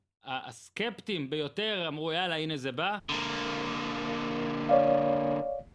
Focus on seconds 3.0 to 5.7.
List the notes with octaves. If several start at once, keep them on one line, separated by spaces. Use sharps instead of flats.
D3 A#3
C#5 D5 F5